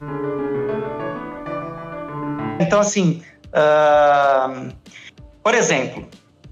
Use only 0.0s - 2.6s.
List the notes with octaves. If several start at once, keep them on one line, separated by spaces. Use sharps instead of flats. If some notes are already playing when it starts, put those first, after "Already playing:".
Already playing: D3
C#3
D4
C#3
B2
A3
D4
E3 C#5
B3
D4
E3 D5
E3
E3
D4
D3
D3
A2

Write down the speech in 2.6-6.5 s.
Então, assim, uh, por exemplo,